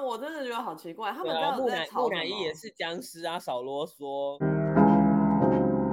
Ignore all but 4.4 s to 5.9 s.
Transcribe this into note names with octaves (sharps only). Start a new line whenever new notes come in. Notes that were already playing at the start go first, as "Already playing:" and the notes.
Already playing: C2 C3 D#3
C#2 C#3 E3 G#3
C#2 C#3 F#3 C4 D#4